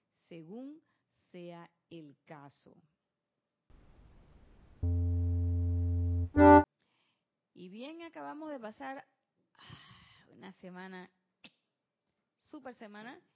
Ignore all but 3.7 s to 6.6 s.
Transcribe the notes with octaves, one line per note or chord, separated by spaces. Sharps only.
F2
F2 G3 D4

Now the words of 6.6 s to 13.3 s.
Y bien, acabamos de pasar ah, una semana super semana.